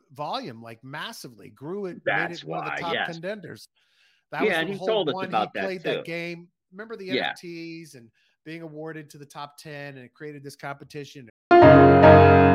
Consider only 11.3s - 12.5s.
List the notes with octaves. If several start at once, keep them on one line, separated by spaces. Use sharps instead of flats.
F4
F#2 C#3 D#4
F#2 C#3 D#4